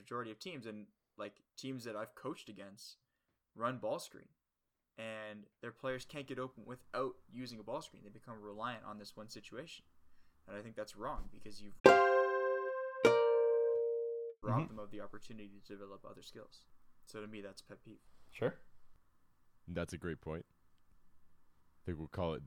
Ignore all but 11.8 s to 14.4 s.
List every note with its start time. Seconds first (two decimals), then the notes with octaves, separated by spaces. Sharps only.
11.86 G4 C5 F5
13.05 A#4 D5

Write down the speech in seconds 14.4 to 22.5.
robbed them of the opportunity to develop other skills. So to me, that's pet peeve. sure. That's a great point. I think we'll call it